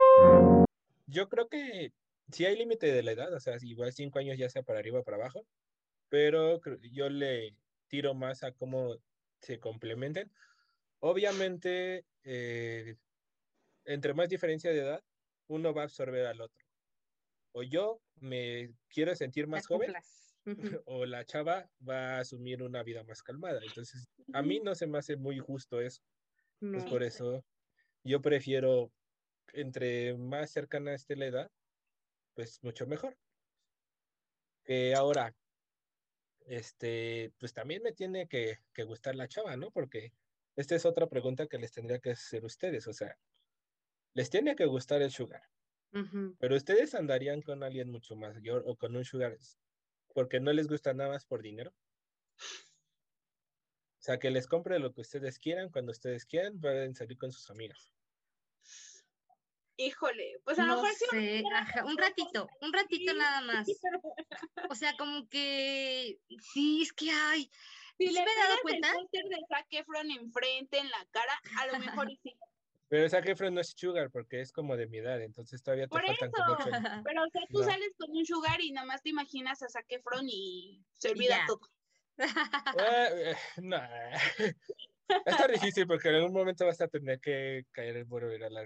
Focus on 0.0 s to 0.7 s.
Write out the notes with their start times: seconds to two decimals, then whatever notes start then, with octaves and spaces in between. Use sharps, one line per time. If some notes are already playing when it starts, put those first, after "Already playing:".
Already playing: C5
0.17 F2 C#3 F#3 A#3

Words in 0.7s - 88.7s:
yo creo que sí hay límite de la edad, o sea, igual cinco años ya sea para arriba o para abajo, pero yo le tiro más a cómo se complementen. Obviamente, eh, entre más diferencia de edad, uno va a absorber al otro. O yo me quiero sentir más joven, o la chava va a asumir una vida más calmada. Entonces, a mí no se me hace muy justo eso. No. Pues por eso yo prefiero, entre más cercana esté la edad, pues mucho mejor. Que ahora, este, pues también me tiene que, que gustar la chava, ¿no? Porque esta es otra pregunta que les tendría que hacer ustedes. O sea, les tiene que gustar el sugar, pero ustedes andarían con alguien mucho mayor o con un sugar porque no les gusta nada más por dinero. O sea, que les compre lo que ustedes quieran, cuando ustedes quieran, pueden salir con sus amigas. Híjole, pues a lo No mejor sí sé, ajá, un ratito, un ratito nada más. O sea, como que sí, es que hay. Si ¿Sí le me he dado cuenta? el póster de Zac Efron enfrente, en la cara, a lo mejor y sí. Pero Zac Efron no es sugar porque es como de mi edad, entonces todavía te Por faltan como años. Pero, o sea, tú No. sales con un sugar y nada más te imaginas a Zac Efron y se olvida ya. todo. Eh, eh, no. Está difícil porque en algún momento vas a tener que caer en volver a la